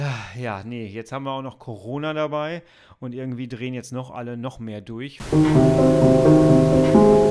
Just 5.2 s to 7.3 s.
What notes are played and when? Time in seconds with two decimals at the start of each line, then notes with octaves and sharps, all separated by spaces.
5.32 D#3
5.55 C3
5.78 C4
6.02 C3
6.25 D#3
6.49 C3
6.72 C4
6.94 G#3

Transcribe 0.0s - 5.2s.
ja, nee, jetzt haben wir auch noch Corona dabei und irgendwie drehen jetzt noch alle noch mehr durch.